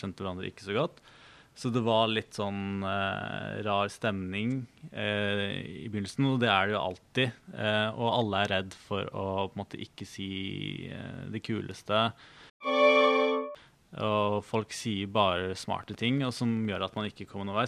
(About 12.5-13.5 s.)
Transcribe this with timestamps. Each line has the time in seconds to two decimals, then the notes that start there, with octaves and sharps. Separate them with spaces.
12.65 C4 A4 D5 C#6 D6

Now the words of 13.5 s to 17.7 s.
Og folk sier bare smarte ting, og som gjør at man ikke kommer noen vei.